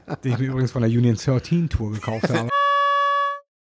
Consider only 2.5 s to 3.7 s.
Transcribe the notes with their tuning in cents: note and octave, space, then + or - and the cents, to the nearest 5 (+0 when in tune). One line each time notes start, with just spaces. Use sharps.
C#5 +40